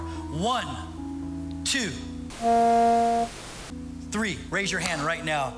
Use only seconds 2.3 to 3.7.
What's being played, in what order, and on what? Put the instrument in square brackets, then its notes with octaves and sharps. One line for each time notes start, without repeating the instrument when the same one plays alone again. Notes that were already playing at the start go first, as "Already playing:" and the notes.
[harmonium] A#3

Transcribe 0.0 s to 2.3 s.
One, two,